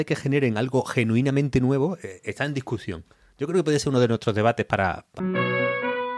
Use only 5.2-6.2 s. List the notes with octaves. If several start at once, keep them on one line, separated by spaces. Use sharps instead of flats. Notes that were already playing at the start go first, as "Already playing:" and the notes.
Already playing: F#3
B2 C#5
B3
B3 B4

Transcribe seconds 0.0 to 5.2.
que generen algo genuinamente nuevo eh, está en discusión. Yo creo que puede ser uno de nuestros debates para,